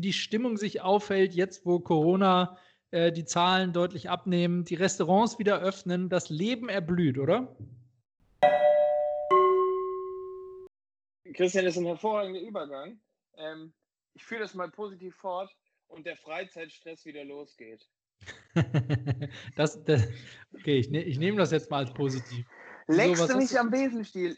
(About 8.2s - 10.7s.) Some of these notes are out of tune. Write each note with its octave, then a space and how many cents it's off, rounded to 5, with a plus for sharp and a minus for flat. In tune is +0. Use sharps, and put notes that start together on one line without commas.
D5 +25 F#5 -20
F#4 +25 C6 +45